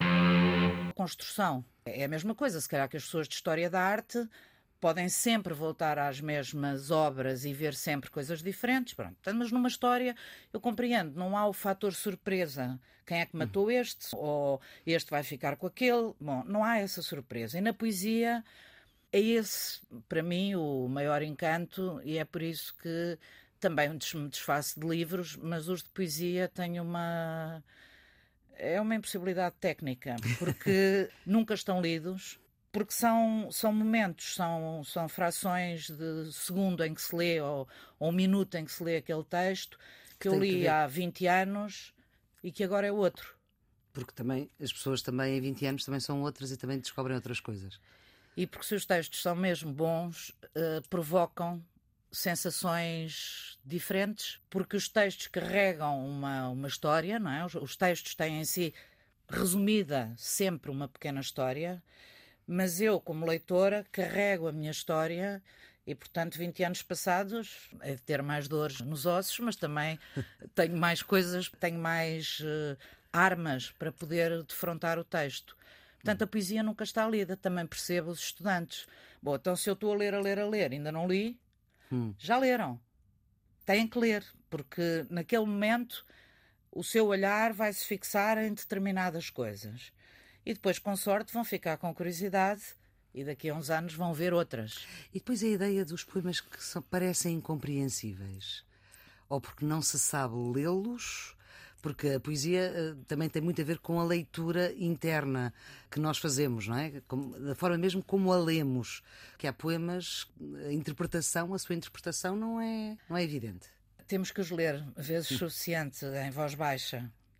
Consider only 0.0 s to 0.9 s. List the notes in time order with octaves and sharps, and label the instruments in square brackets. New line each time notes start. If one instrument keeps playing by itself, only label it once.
[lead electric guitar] F2